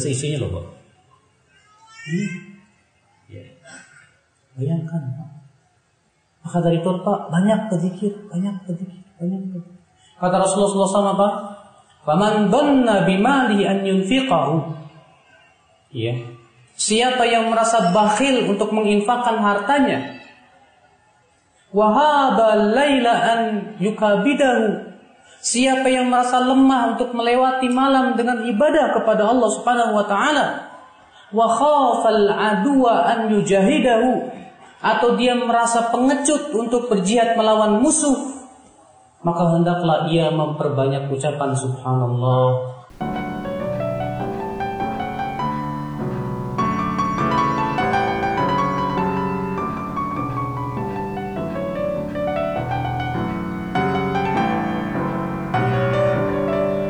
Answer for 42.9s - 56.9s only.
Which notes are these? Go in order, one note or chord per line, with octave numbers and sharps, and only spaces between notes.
G1 G2 F#3 A3 F#5
F#5
C#5
E1 D2 D3 F#3 D5
E5
F#5
A1 A2 G3 G5
A5
G5
F#1 F#2 C#3 F#3 A3 G5
F#5
G5
D2 D3 A3 B5
C#2 B2 F#3
F#2 D3 A3 C#6
D6
C#6
D2 C#3 E3 A3 D6
B5
C#6
A5
A1 A2 G3 F#5
G5
G5
G5
D2 C#3 F#3 B5
B5
C#6
B5
B5
F#2 C#3 G3 A5
B5
G1 F#2 D3 A3 D6
D6
C#6
C#6
E1 E2 C#3 D6
C#6
B5
A1 G2 D3 G3 A5
A5
F#5
G1 F#2 E3 A3 E5
C#5
D5
F#2 D3 A3
D5
F#5
E5
E1 E2 D3 F#5
G5
F#5
F#5
F#2 E3 A3
F#2 C#3 G3 F#5
F#5
G5
A5
A1 G2 E3 A3 G5
F#1 F#2 E3 A3
B1 A2 G3 F#5
C#5
D5
G1 G2 D3 G3 D5
D5
C#5
E5
D5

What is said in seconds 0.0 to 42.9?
seisinya loh Pak. Hmm. Ya. Bayangkan Pak. Maka dari itu Pak banyak berzikir, banyak berzikir, banyak berzikir. Kata Rasulullah SAW Pak, Faman dhanna bimali an yunfiqahu. Ya. Siapa yang merasa bakhil untuk menginfakkan hartanya. Wahaba laila an yukabidahu. Siapa yang merasa lemah untuk melewati malam dengan ibadah kepada Allah Subhanahu wa taala. Wa khafal adwa an yujahidahu atau dia merasa pengecut untuk berjihad melawan musuh maka hendaklah ia memperbanyak ucapan subhanallah